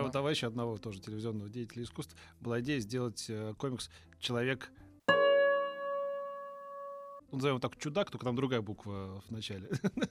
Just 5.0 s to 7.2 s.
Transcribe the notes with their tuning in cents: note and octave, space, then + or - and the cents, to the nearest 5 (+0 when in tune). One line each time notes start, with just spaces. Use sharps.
C#5 +20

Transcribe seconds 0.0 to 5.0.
У меня у товарища одного тоже телевизионного деятеля искусств была идея сделать э, комикс «Человек ну,